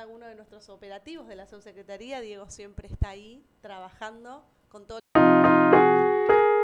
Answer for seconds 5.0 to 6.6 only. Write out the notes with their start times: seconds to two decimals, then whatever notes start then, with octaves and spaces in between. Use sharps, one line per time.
5.15 C3 F3 D#4 F4
5.44 D#4 F4
5.73 F#4 G#4
6.29 G#4 A#4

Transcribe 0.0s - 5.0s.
a alguno de nuestros operativos de la subsecretaría, Diego siempre está ahí trabajando con todos